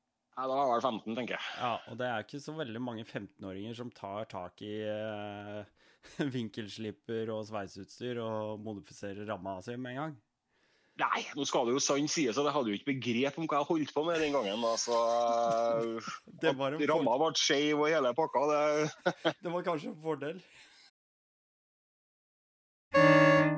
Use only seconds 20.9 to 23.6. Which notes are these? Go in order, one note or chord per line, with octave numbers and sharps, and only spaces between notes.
D#3 D4 C#5